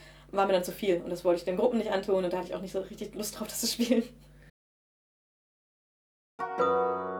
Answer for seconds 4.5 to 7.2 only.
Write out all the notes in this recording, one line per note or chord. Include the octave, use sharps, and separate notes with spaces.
F#4 A#4
F#2 F4 B4 B5 D#6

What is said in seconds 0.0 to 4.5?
war mir dann zu viel und das wollte ich den Gruppen nicht antun und da hatte ich auch nicht so richtig Lust drauf, das zu spielen.